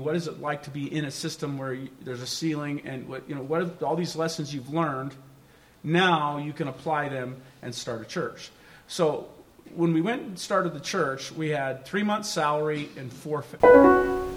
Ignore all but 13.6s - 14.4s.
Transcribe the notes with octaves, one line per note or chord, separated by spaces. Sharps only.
B4
C#4
F#4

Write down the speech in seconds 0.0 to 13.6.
What is it like to be in a system where you, there's a ceiling and what, you know, what are all these lessons you've learned? Now you can apply them and start a church. So when we went and started the church, we had three months' salary and four,